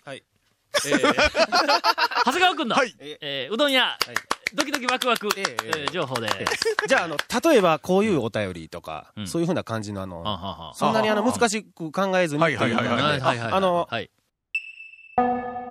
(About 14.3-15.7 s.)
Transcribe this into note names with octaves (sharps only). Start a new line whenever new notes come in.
E7
B3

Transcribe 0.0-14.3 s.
はい。えー長谷川くんの、はいえーうどん屋、ドキドキワクワク、えええー情報です。じゃあ、あの、例えばこういうお便りとかうん、そういうふうな感じのあの、ははは。そんなにあの、難しく考えずにっていうはいはいはいはい。はいはい。あの、はい。